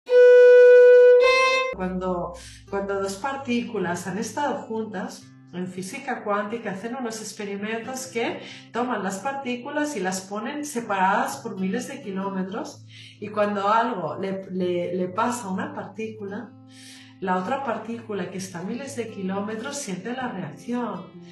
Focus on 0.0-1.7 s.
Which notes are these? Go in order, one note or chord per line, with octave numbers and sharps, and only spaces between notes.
B4
C5